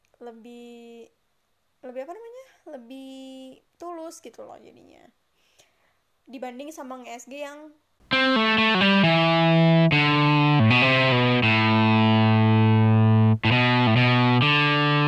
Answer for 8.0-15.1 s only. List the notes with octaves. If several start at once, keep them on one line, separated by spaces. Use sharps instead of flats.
C4
A3
A3
F#3
G3
E3
D3
A2
B2
C3
B2
A2
A2
B2
A2
B2
D3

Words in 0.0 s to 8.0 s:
lebih lebih apa namanya? Lebih tulus gitu loh jadinya. Dibanding sama nge-SG yang